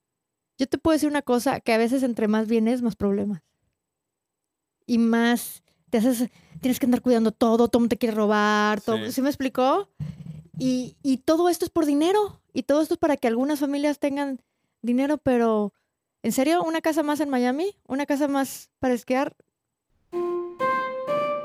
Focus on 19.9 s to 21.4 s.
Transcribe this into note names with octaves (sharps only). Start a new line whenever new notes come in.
F4
C5
D5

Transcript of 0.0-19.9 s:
Yo te puedo decir una cosa, que a veces entre más vienes, más problemas. Y más, te haces, tienes que andar cuidando todo, todo te quiere robar, todo, Sí. ¿sí me explicó? Y, y todo esto es por dinero. Y todo esto es para que algunas familias tengan dinero, pero ¿en serio? ¿Una casa más en Miami? ¿Una casa más para esquiar?